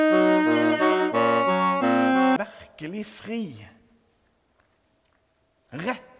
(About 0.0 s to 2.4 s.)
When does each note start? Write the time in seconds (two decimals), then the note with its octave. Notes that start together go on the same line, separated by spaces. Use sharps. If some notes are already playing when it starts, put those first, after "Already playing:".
Already playing: D#4
0.11 F#3
0.45 A#2
0.79 F#3
1.12 A#2 C#4
1.46 F#3
1.80 A#2 C4
2.14 F#3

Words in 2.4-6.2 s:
virkelig fri. Rett